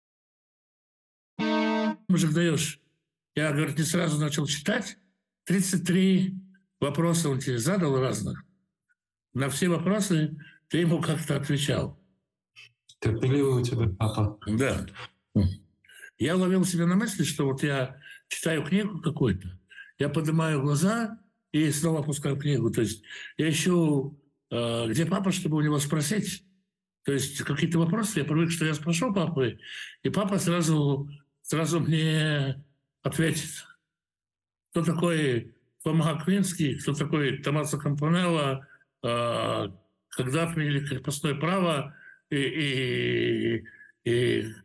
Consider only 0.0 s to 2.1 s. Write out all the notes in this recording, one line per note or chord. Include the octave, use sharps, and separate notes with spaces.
A3 D#4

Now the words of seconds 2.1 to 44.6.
мужик, даешь. Я, говорит, не сразу начал читать. 33 вопроса он тебе задал разных. На все вопросы ты ему как-то отвечал. Терпеливый у тебя папа. Да. Я ловил себя на мысли, что вот я читаю книгу какую-то, я поднимаю глаза и снова опускаю книгу. То есть я ищу Э, где папа, чтобы у него спросить. То есть какие-то вопросы, я привык, что я спрошу папы, и папа сразу, сразу мне ответит. Кто такой Фома Аквинский, кто такой Томаса Компанелло, э, когда отменили крепостное право, и, и, и